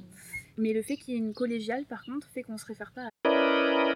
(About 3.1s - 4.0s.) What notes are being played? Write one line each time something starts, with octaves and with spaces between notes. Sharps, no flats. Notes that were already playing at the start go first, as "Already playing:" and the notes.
C#4 E4 A#4 B4 D5 D#5